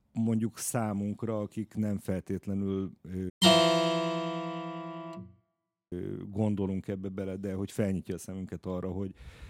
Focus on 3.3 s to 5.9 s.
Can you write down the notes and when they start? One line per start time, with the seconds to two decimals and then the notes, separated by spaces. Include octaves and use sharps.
3.42 E3 F3 A#5 C6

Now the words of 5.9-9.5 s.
gondolunk ebbe bele, de hogy felnyitja a szemünket arra, hogy